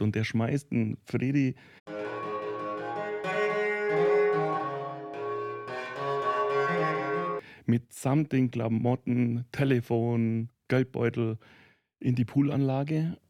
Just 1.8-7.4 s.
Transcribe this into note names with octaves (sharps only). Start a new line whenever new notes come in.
G#2
B2
A#2
G#2
A#2
G#2
A#2
G#3
F#3
G#3
G#3
D#3
F3
F#3
D#3
B2
C#3
A#2
B2
C#3
B2
C#3
F3
D#3
C#3
F3